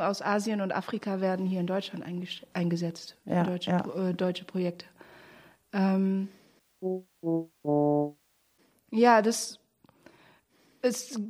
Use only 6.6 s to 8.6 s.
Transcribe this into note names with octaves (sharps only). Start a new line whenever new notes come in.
F#3
E3
D3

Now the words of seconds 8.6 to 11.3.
ja, das ist,